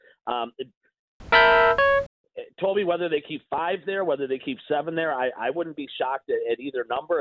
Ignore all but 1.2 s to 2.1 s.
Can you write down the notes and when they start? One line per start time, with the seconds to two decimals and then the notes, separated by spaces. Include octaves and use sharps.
1.32 A#4 E5 A5 B5 E6 G6
1.78 C#5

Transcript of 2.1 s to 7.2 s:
Tobi, whether they keep five there, whether they keep seven there, I, I wouldn't be shocked at, at either number.